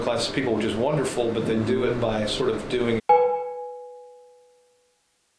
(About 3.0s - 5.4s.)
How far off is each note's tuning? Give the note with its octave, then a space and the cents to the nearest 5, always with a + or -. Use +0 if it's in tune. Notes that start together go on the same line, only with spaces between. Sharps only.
B4 +0 G#5 +0